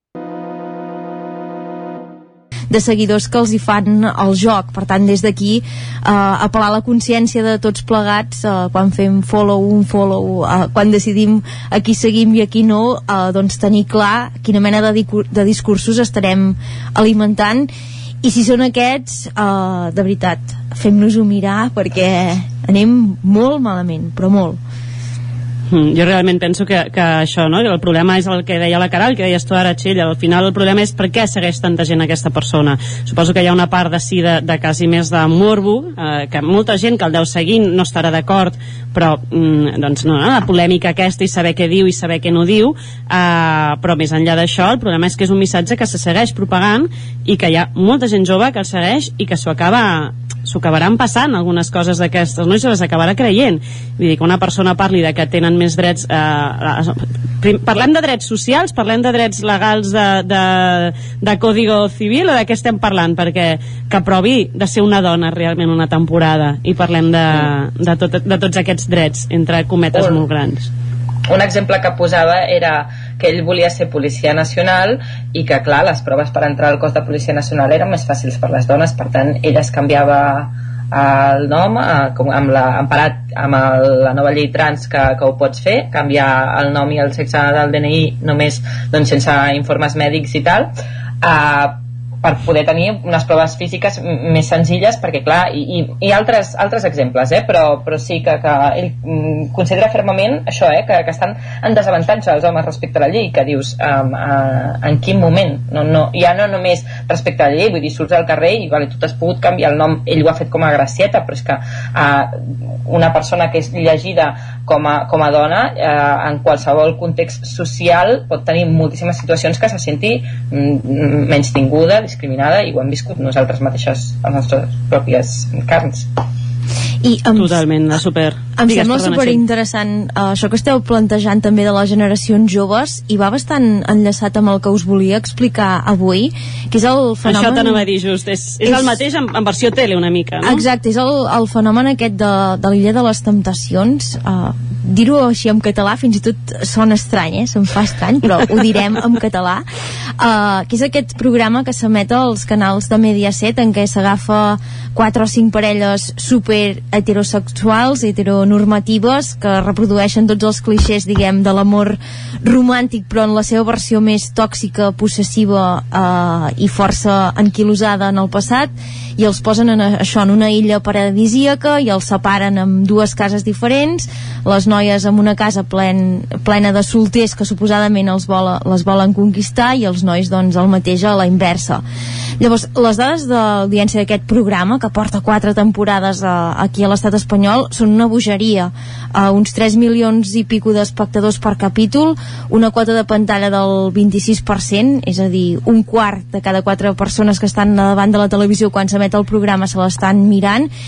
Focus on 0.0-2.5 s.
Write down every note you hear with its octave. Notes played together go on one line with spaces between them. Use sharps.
F3 B3 D#4